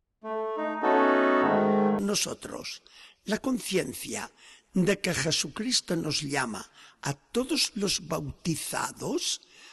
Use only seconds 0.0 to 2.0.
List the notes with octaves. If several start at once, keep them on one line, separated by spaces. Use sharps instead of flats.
A3
D#4
A3 B3 C#4 D#4 F#4 A4
G#2 D#3 A3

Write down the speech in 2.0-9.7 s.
nosotros la conciencia de que Jesucristo nos llama a todos los bautizados